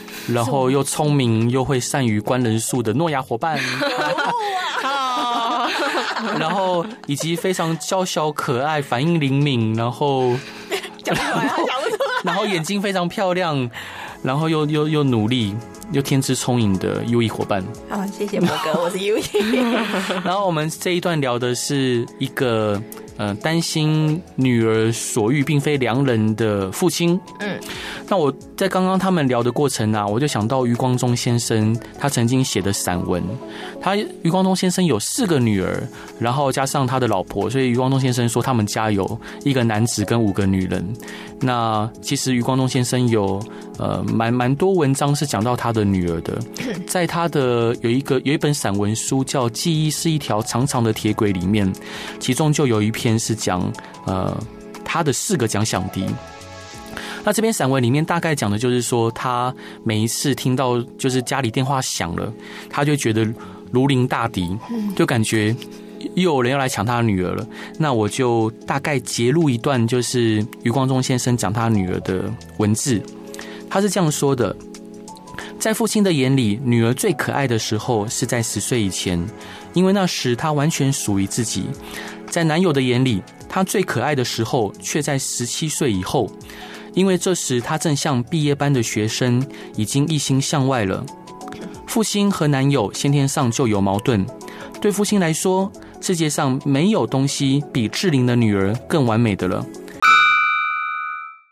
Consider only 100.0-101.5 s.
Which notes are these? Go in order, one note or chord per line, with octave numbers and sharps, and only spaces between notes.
D#6 E6 F#6 D7